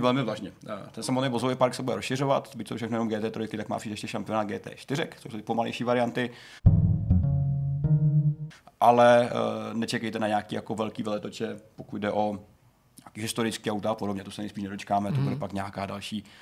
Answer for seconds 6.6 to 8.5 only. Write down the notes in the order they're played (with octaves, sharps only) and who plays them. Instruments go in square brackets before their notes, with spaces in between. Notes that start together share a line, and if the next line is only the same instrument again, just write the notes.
[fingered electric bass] F#2 A2 D#3 F3
F2 F#3
C#3
D3 D#3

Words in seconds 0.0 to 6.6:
velmi vlažně. Uh, ten samotný vozový park se bude rozšiřovat, byť to všechno jenom GT3, tak má přijít ještě šampionát GT4, což jsou ty pomalejší varianty,